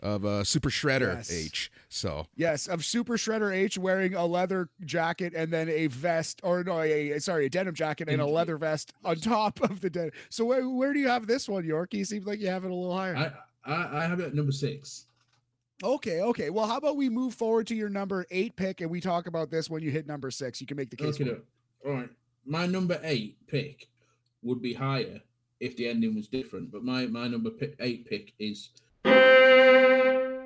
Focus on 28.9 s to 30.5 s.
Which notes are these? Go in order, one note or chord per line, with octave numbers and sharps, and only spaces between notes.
C4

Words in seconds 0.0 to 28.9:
of uh, Super Shredder Yes. H. So Yes, of Super Shredder H wearing a leather jacket and then a vest, or no, a, a- sorry, a denim jacket and a leather vest on top of the denim. So where where do you have this one, Yorkie? Seems like you have it a little higher. I I, I have it at number six. okay, okay. Well, how about we move forward to your number eight pick and we talk about this when you hit number six. You can make the case. Okay, for all right. My number eight pick would be higher if the ending was different, but my my number pi- eight pick is